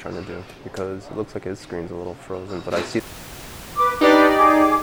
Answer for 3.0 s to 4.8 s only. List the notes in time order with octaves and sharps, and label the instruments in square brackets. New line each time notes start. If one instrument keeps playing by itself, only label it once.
[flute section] B4 D6
[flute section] D4 B4 [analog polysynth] D#4 G4 D5
[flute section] G#4 D6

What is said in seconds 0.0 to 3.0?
trying to do because it looks like his screen's a little frozen, but I see